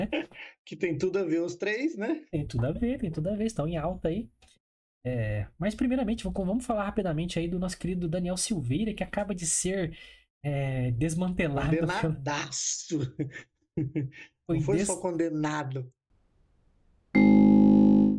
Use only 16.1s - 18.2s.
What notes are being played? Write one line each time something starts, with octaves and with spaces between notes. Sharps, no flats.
G#1 G#3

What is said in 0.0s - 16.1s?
Que tem tudo a ver os três, né? Tem tudo a ver, tem tudo a ver, estão em alta aí. É, mas primeiramente, vamos- falar rapidamente aí do nosso querido Daniel Silveira, que acaba de ser é, desmantelado. Condenadaço. Foi Não foi des- só condenado.